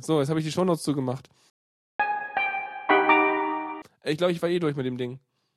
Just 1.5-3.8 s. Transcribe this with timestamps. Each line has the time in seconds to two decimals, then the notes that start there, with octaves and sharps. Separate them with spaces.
2.00 G#5
2.37 G5
2.89 D#4 G4 F#5 G5 B5 C#6
3.09 A#5 D6